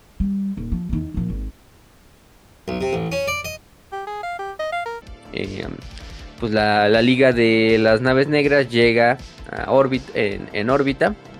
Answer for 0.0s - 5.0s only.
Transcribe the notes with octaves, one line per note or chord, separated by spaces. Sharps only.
G3
D#1
F3
E2 D#3
A#2 F3
G#1
B1
C3
A1
C#4
D5
D#5
G4
G#4
F5
G4
D#5
F5
A#4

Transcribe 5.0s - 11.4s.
eh, pues la, Liga de las Naves Negras llega a en, órbita